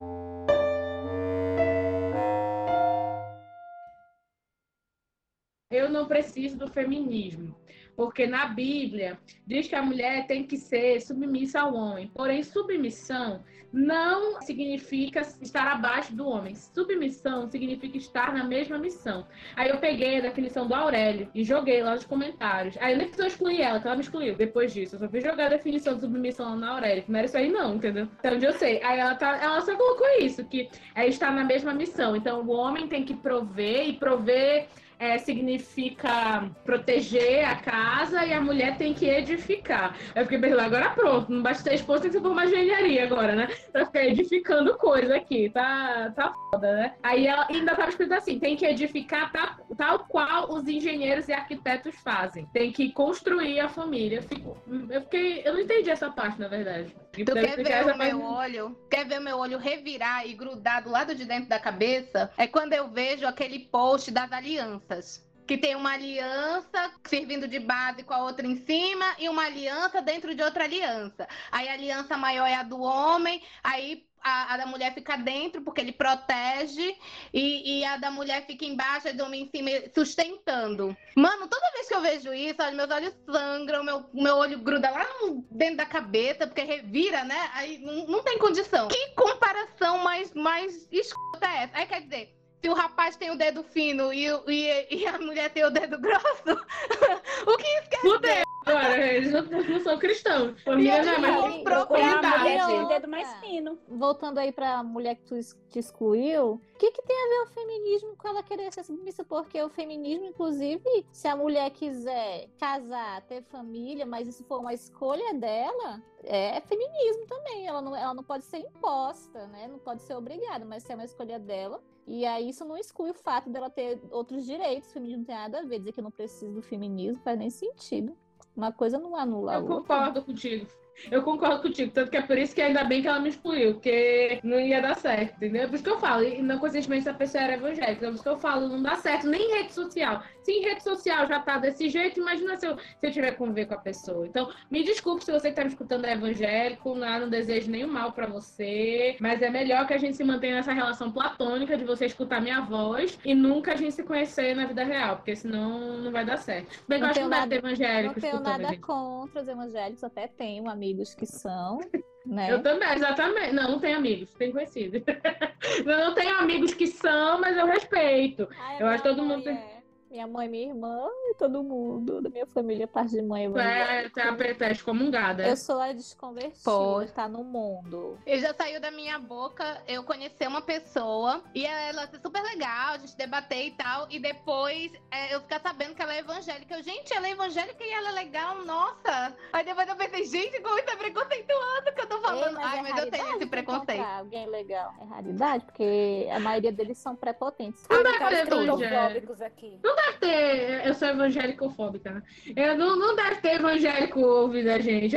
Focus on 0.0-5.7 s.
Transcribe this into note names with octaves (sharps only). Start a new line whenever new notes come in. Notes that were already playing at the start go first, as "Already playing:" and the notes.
Already playing: F2
D5
F#2
E5
G#2
F5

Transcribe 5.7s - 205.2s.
Eu não preciso do feminismo. Porque na Bíblia diz que a mulher tem que ser submissa ao homem. Porém, submissão não significa estar abaixo do homem. Submissão significa estar na mesma missão. Aí eu peguei a definição do Aurélio e joguei lá nos comentários. Aí eu nem precisou excluir ela, que ela me excluiu depois disso. Eu só fui jogar a definição de submissão lá na Aurélio. Não era isso aí, não, entendeu? Então, eu sei. Aí ela, tá, ela só colocou isso, que é estar na mesma missão. Então, o homem tem que prover e prover é, significa proteger a casa e a mulher tem que edificar. Eu fiquei pensando, agora pronto, não basta ter esposa, tem que por uma engenharia agora, né? Pra ficar edificando coisa aqui, tá, tá foda, né? Aí ela ainda tava escrito assim, tem que edificar tal, tal qual os engenheiros e arquitetos fazem. Tem que construir a família. Eu, eu fiquei, eu não entendi essa parte, na verdade. Tu Deve quer ver o meu olho? Quer ver o meu olho revirar e grudar do lado de dentro da cabeça? É quando eu vejo aquele post das alianças. Que tem uma aliança servindo de base com a outra em cima e uma aliança dentro de outra aliança. Aí a aliança maior é a do homem, aí a, a da mulher fica dentro porque ele protege e, e a da mulher fica embaixo e do homem em cima sustentando. Mano, toda vez que eu vejo isso, olha, meus olhos sangram, meu, meu olho gruda lá no- dentro da cabeça, porque revira, né? Aí não, não tem condição. Que comparação mais, mais escrota é essa? Aí quer dizer, se o rapaz tem o dedo fino e, e, e a mulher tem o dedo grosso, o que isso quer Fudeu agora, eles não, não são cristãos. Família não é mais propriedade. o dedo mais fino. Voltando aí pra mulher que tu te excluiu, o que, que tem a ver o feminismo com ela querer ser submissa? Porque o feminismo, inclusive, se a mulher quiser casar, ter família, mas isso for uma escolha dela, é feminismo também. Ela não, ela não pode ser imposta, né? Não pode ser obrigada, mas se é uma escolha dela. E aí isso não exclui o fato dela ter outros direitos. O feminismo não tem nada a ver. Dizer que não precisa do feminismo faz nem sentido. Uma coisa não anula a Eu outra. concordo contigo. Eu concordo contigo. Tanto que é por isso que ainda bem que ela me excluiu, porque não ia dar certo, entendeu? É por isso que eu falo. E não conscientemente a pessoa era evangélica. É por isso que eu falo, não dá certo. Nem em rede social. Se em rede social já tá desse jeito, imagina se eu, se eu tiver conviver com a pessoa. Então, me desculpe se você que tá me escutando é evangélico, não, não desejo nenhum mal pra você. Mas é melhor que a gente se mantenha nessa relação platônica de você escutar minha voz e nunca a gente se conhecer na vida real, porque senão não vai dar certo. Bem, eu Não acho que não deve nada- ter evangélico Não tenho nada contra os evangélicos, até tenho amigos que são. né? Eu também, exatamente. Não, não tenho amigos, tenho conhecido. eu não tenho amigos que são, mas eu respeito. Ai, Eu acho todo mundo mãe tem- é- Minha mãe, minha irmã e todo mundo da minha família, parte de mãe. É, é a petete excomungada. Eu sou a desconvertida, Pô. tá no mundo. E já saiu da minha boca eu conhecer uma pessoa e ela ser super legal, a gente debater e tal, e depois é, eu ficar sabendo que ela é evangélica. Eu, gente, ela é evangélica e ela é legal, nossa! Aí depois eu pensei, gente, como isso é preconceituoso que eu tô falando. Ei, Ai, é mas eu tenho esse preconceito. encontrar Alguém legal. É raridade, porque a maioria deles são prepotentes. Não Tá pra ter evangélico. cristofóbicos aqui. Deve ter. Eu sou evangélico-fóbica, né? Eu não, não deve ter evangélico ouvindo a gente.